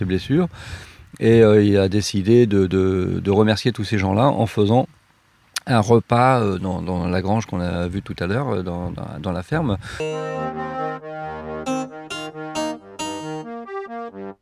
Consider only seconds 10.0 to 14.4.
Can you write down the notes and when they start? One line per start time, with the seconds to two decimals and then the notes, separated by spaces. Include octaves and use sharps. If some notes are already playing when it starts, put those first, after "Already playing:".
Already playing: D#3
10.11 C4
10.33 D#2
10.56 C4
10.78 D#3
11.00 D#3
11.22 D#2
11.45 D#3
11.66 D#3 C4
11.88 D#3
12.11 D#3 F4
12.33 D#3
12.55 A#3 D#4
12.77 G2
12.99 G2 D#4
13.21 D#3
13.43 A#3
13.65 G4
13.88 A#3
14.10 G2